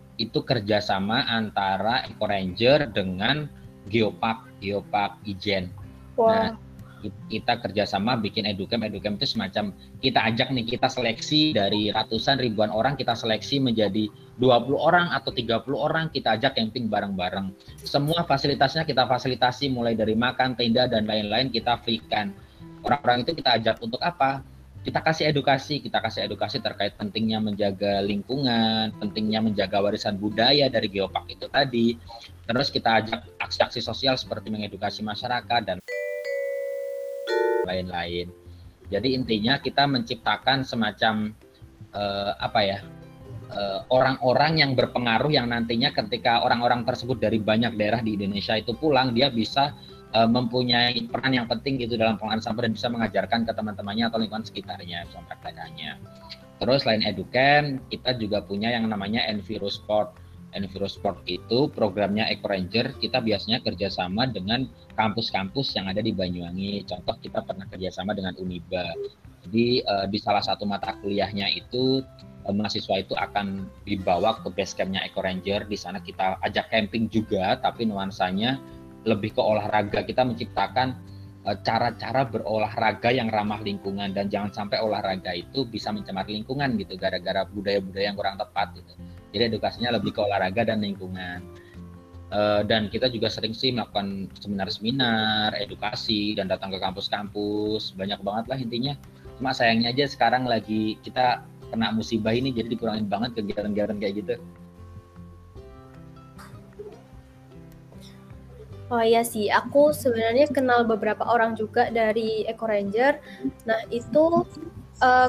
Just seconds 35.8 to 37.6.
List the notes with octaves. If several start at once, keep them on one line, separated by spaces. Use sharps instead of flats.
B4 D5
B4 C#5
F4 F#4 A4 A#4 D5 A5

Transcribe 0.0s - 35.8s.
itu kerjasama antara Eco Ranger dengan Geopark, Geopark Ijen. Wow. Nah, kita kerjasama bikin educamp educamp itu semacam kita ajak nih kita seleksi dari ratusan ribuan orang kita seleksi menjadi 20 orang atau 30 orang kita ajak camping bareng-bareng semua fasilitasnya kita fasilitasi mulai dari makan tenda dan lain-lain kita freekan orang-orang itu kita ajak untuk apa kita kasih edukasi, kita kasih edukasi terkait pentingnya menjaga lingkungan, pentingnya menjaga warisan budaya dari geopark itu tadi. Terus kita ajak aksi-aksi sosial seperti mengedukasi masyarakat dan